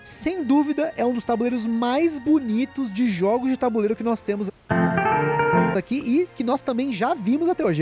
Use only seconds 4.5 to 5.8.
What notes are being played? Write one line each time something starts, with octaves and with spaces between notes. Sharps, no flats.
F3 A3 C4
G4
A4
D3 A#4
A#4
F3 A3 C4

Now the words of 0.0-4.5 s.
Sem dúvida, é um dos tabuleiros mais bonitos de jogos de tabuleiro que nós temos